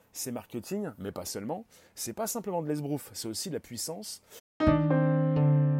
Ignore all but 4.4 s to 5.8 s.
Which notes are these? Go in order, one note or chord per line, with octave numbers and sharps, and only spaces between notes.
D#4
D#3 D4
C4
D3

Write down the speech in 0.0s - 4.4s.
c'est marketing, mais pas seulement. C'est pas simplement de l'esbrouf, c'est aussi de la puissance.